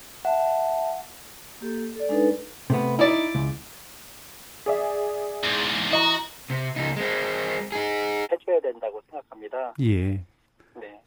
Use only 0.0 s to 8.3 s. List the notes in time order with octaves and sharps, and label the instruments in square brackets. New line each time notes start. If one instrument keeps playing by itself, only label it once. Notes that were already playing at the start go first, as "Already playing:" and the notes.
[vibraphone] E5 A5 [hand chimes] F#5
[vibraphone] A#3 G4 A4
A4 D5
G#3 D4 D#4 A4 B4
[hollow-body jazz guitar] C3 A3 B3
[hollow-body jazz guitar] D#4 [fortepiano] E4 D5
[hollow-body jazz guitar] C#2
[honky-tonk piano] G#4 D5 E5
[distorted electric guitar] E2 G#2
[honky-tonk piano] E3 D#5 A#5 [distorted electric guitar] F#4
[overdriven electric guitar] C3
C#2 D#4
G#3 C4
D#4 G#4